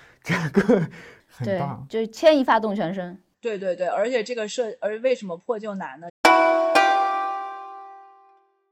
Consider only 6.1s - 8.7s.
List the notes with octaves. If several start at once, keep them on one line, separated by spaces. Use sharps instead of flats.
E4 F#4
F4 G4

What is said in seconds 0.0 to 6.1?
整个很对大，。就牵一发动全身。对对对，而且这个设，而为什么破旧难呢？